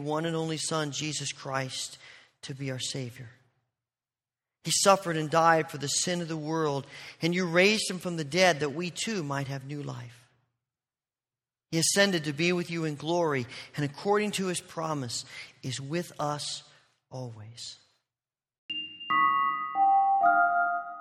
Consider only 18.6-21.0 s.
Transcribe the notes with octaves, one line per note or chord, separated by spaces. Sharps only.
F7
C#6 D#6 B6
G5
F5 D#6 F6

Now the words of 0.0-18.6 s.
one and only Son, Jesus Christ, to be our Savior. He suffered and died for the sin of the world, and you raised him from the dead that we too might have new life. He ascended to be with you in glory, and according to his promise, is with us always.